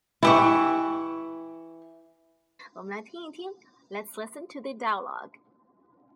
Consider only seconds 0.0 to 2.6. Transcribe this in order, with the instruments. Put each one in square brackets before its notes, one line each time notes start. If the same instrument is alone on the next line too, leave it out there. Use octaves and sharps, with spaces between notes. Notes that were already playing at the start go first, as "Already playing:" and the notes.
[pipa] E3 G4 C#6 [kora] E4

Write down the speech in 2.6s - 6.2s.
我们来听一听。Let's listen to the dialogue.